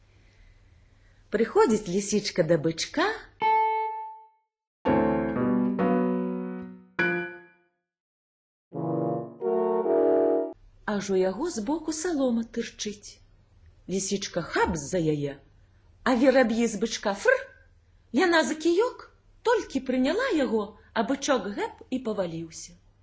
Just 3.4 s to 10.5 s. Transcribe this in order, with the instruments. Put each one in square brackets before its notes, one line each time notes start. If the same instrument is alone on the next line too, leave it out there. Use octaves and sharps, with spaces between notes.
[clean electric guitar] A4
[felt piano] D2 E3 C4 C#5 A5
B2 G3
F#3 B3 F5
F3 F#6 G#6 D7
[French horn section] A#2 C#3 E3
F#3 A3 F#4 A#4
D4 E4 F#4 G#4 A#4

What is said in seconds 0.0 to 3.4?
Прыходзіць лісічка да бычка,